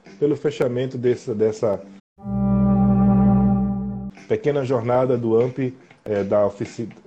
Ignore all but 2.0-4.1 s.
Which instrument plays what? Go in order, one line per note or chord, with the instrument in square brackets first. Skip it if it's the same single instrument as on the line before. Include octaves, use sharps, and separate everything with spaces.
[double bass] B1 G3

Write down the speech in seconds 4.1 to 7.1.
pequena jornada do AMP é, da oficina.